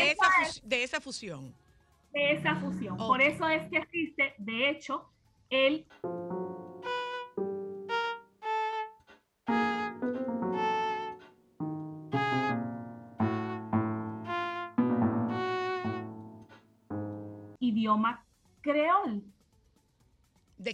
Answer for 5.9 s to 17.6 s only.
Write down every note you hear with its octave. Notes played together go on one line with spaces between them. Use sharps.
F3
F#3
B4
G3
A#4
A4
A#3 G#4
B3
C4
A#3
F#3
A4
D#3
C#3 G#4
C3
A#2
A2 F#4
A2
F4
B2
A#2
A2
A#2
F#4
A2
G#2